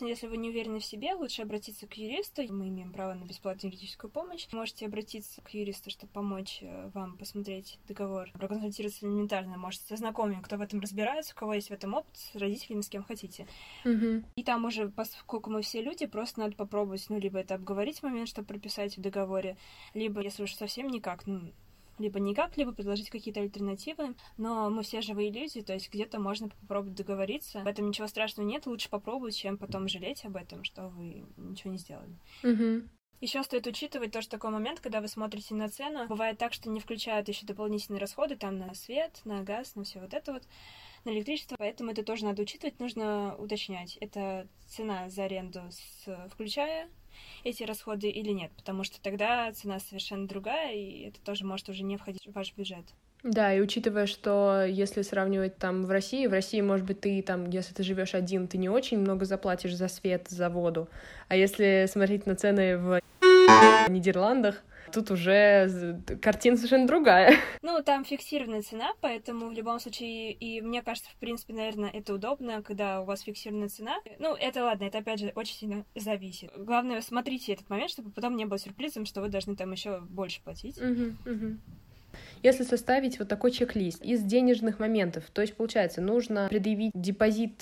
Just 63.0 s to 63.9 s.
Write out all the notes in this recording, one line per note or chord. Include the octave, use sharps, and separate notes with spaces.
F#4
A2
A3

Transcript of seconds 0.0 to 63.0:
если вы не уверены в себе, лучше обратиться к юристу. Мы имеем право на бесплатную юридическую помощь. Можете обратиться к юристу, чтобы помочь э, вам посмотреть договор, проконсультироваться элементарно. Может, со знакомыми, кто в этом разбирается, у кого есть в этом опыт, с родителями, с кем хотите. Мгм. И там уже, поскольку мы все люди, просто надо попробовать, ну, либо это обговорить момент, чтобы прописать в договоре, либо, если уж совсем никак, ну, либо никак, либо предложить какие-то альтернативы. Но мы все живые люди, то есть где-то можно попробовать договориться. В этом ничего страшного нет, лучше попробовать, чем потом жалеть об этом, что вы ничего не сделали. Мгм. Еще стоит учитывать тоже такой момент, когда вы смотрите на цену. Бывает так, что не включают еще дополнительные расходы там на свет, на газ, на все вот это вот, на электричество. Поэтому это тоже надо учитывать, нужно уточнять. Это цена за аренду с, включая эти расходы или нет, потому что тогда цена совершенно другая, и это тоже может уже не входить в ваш бюджет. Да, и учитывая, что если сравнивать там в России, в России, может быть, ты там, если ты живешь один, ты не очень много заплатишь за свет, за воду. А если смотреть на цены в